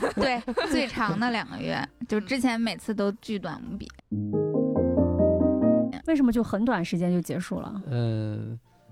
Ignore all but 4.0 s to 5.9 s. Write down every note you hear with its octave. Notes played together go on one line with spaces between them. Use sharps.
G#2
D#3 G#4
A#3 C4 C5
F2 C4 C5
F2 D4 D5
G3 D#4 D#5
C4 D#4 D#5
A#2 D#4 D#5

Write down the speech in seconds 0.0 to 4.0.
对，最长的两个月，就之前每次都巨短无比。